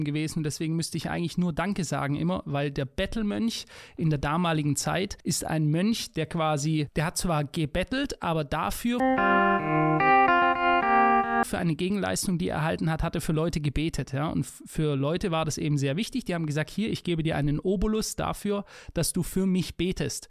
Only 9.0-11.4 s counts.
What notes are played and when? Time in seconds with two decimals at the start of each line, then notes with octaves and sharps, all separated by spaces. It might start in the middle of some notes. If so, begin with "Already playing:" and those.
Already playing: C4
9.18 G3 F4
9.59 D#3
10.00 C4 G4
10.28 F4
10.42 C4
10.55 F4
10.82 A#3 G4
11.24 A#3